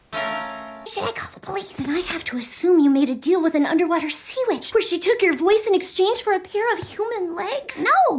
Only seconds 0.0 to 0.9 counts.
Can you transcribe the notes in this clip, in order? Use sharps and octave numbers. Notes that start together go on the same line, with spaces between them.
A3 C#4 F4 A#4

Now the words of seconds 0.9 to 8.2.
Should I call the police? Then I have to assume you made a deal with an underwater sea witch where she took your voice in exchange for a pair of human legs? No.